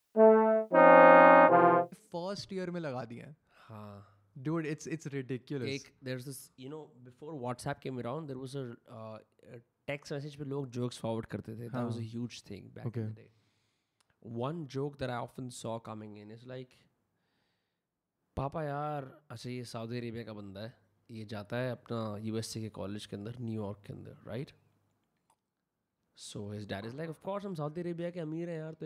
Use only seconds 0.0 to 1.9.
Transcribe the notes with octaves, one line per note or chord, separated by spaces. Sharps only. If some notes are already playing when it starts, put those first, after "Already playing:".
A3
F3 C4 C#4 D#4
C3 E3 F3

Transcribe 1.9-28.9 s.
फ़र्स्ट ईयर में लगा दिए हैं हाँ. dude it's it's ridiculous एक there's this you know before WhatsApp came around there was a, uh, a text message पे लोग jokes forward करते थे that was a huge thing back Okay. in the day. one joke that I often saw coming in is like, पापा यार अच्छा ये Saudi Arabia का बंदा है ये जाता है अपना यूएसए के कॉलेज के अंदर न्यूयॉर्क के अंदर right so his dad is like of course हम सऊदी अरेबिया के अमीर हैं यार तो